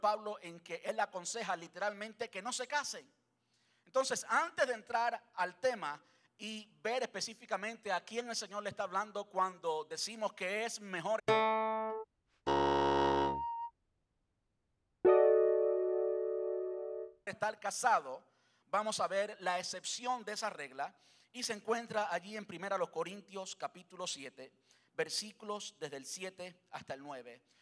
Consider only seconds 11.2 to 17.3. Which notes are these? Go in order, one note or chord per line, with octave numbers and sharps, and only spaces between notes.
A3
C#2 A#5
F#4 A4 D5 D#5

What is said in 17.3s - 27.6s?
estar casado, vamos a ver la excepción de esa regla y se encuentra allí en 1 Corintios capítulo 7, versículos desde el 7 hasta el 9.